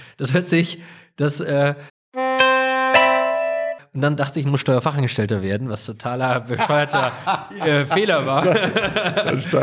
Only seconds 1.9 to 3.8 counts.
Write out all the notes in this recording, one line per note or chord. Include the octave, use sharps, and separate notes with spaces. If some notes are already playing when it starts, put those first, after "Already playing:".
C4
C5
D5 E5 B5